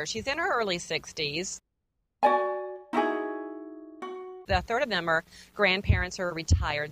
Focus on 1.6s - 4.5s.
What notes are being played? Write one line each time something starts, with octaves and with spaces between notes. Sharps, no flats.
F#4 D5 G#5
D#4 E4 F#4 G#4
F#4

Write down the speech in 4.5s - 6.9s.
The third of them are grandparents or retired.